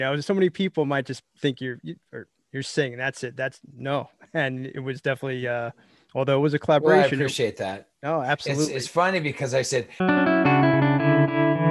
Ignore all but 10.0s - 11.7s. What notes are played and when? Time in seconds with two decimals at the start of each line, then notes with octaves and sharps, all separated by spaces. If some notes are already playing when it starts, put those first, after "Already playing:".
Already playing: F#3
10.09 D4
10.17 C#4
10.26 E4
10.45 C#3 D4 F#4
10.63 E4
10.73 C#3
10.82 D4
11.00 D3 E4
11.28 D3 E4
11.55 E3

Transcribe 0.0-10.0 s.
know so many people might just think you're you, or you're saying that's it that's no and it was definitely uh although it was a Well, I collaboration it- appreciate that. no absolutely it's funny because I said